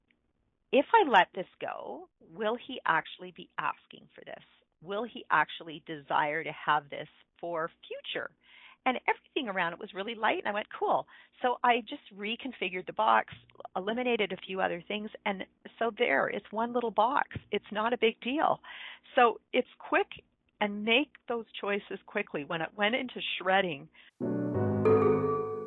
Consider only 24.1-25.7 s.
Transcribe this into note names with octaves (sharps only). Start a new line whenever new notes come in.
B2 F#3 A3 D4
G#1 G#2 G#3 B3 F#4
G#1 G#2 G#3 B3 F#4 A4
G#4